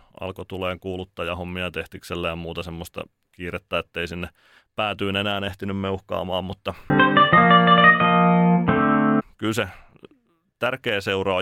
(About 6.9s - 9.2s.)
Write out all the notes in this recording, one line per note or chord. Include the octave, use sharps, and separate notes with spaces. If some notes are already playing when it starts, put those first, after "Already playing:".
Already playing: D3 G3 C4
C5
D5
F3 A#3 D#5
D5
D5
D5
D#5
F3 A#3 D#5
D3 A3 C4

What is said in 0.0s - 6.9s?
alkoi tuleen kuuluttajahommia tehtikselle ja muuta semmoista kiirettä, ettei sinne päätyyn enää ehtinyt meuhkaamaan, mutta